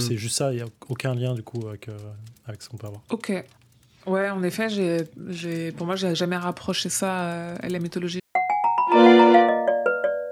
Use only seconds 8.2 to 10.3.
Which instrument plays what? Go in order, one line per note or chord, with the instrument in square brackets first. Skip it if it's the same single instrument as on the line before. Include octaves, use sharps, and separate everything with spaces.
[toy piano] F#5
G#5
A#5
B5
[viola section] A#3 F4 B4 D5 [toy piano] A#5
[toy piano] F#5
A#5
F5
D#5
D5
B4
D5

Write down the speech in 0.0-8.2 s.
c'est juste ça. Il n'y a aucun lien du coup avec, euh, avec ce qu'on peut avoir. Ok. Ouais, en effet, j'ai, j'ai, pour moi, j'ai jamais rapproché ça euh, à la mythologie